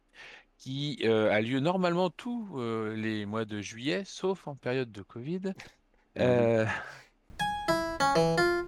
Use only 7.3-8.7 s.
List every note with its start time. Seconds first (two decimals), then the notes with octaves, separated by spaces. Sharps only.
7.40 G#5
7.68 E4
8.00 C#4
8.16 E3
8.38 F4